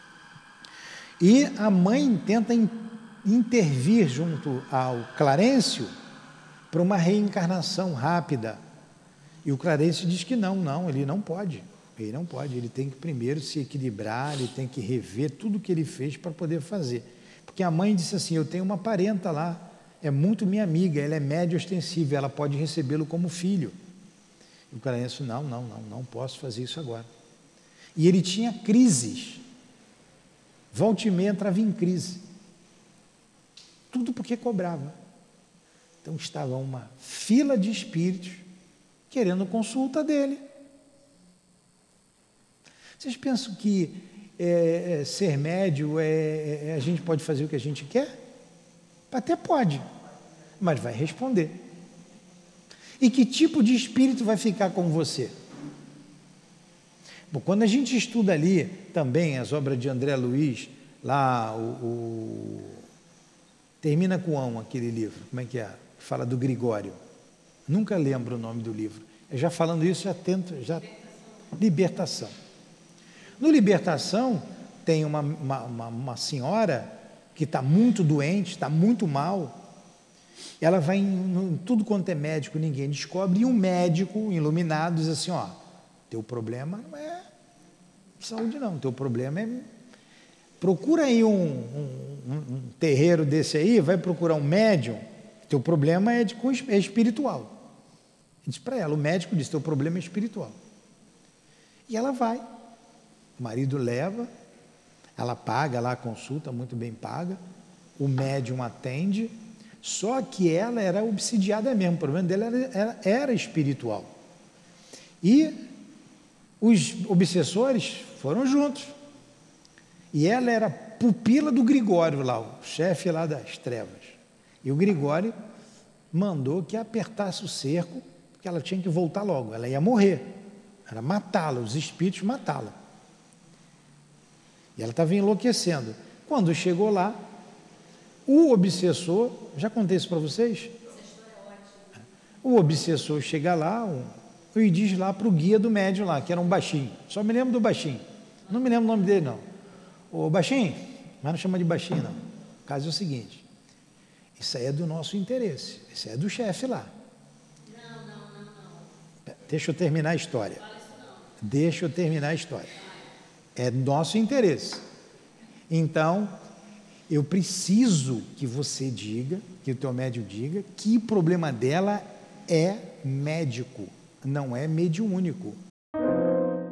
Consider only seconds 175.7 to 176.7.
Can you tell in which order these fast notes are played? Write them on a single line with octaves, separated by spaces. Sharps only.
D#4 B3 C4 F3